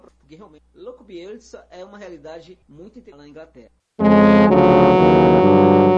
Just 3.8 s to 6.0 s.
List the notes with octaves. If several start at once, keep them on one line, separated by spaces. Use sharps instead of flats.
F2 C#3 F3 G#3
D2 C#3 F3 F#3
D#2 C#3 E3
G2 D3 F3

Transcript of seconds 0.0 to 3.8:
Pra, porque realmente, Louco Bielsa é uma realidade muito interessante na Inglaterra.